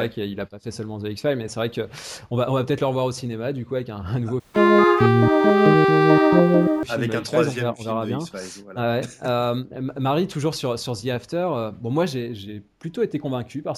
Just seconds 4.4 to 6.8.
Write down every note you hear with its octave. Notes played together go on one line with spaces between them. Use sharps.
G#3 F4
G#4
A#2 G4
D#4
G#3
D#3
D#3
D#4
F3
D#4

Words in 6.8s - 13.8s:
film. Avec un on troisième verra- on verra bien. Voilà. Ah ouais. Euh, Marie, toujours sur, sur The After, euh, bon, moi j'ai plutôt été convaincu par